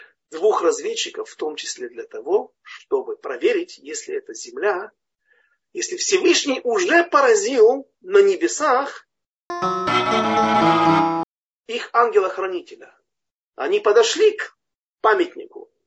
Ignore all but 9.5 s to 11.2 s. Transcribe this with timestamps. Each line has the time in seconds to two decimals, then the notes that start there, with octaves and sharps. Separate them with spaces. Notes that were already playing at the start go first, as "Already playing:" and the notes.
Already playing: F4
9.62 F#3
9.87 A#2 D4
10.06 A#2
10.11 A3
10.24 G#2
10.37 A3
10.43 G#2
10.54 A#2
10.61 A2 E3
10.86 G2 E3